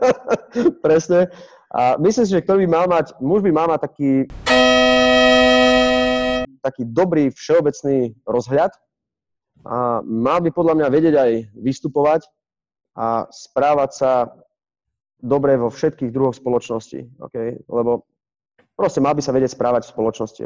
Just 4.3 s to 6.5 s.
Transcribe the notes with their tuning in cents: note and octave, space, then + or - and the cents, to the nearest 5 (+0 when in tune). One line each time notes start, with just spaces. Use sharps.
B3 +35 D#5 +45